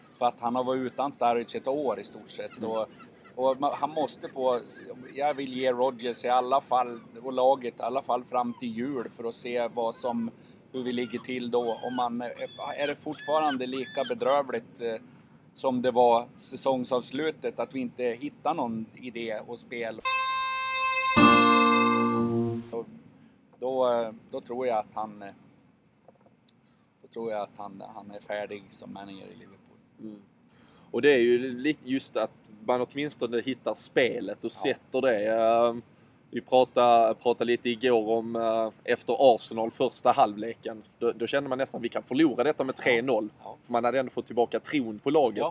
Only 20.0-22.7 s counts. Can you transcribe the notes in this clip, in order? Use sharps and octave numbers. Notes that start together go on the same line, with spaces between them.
C5
A#2 D4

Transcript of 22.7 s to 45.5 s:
Och då, eh, då tror jag att han, eh, då tror jag att han, han är färdig som manager i Liverpool. Mm. Och det är ju just att man åtminstone hittar spelet och sätter det. Vi pratade, pratade lite igår om eh, efter Arsenal första halvleken. Då, då kände man nästan att vi kan förlora detta med 3-0. Ja. För man hade ändå fått tillbaka tron på laget Ja.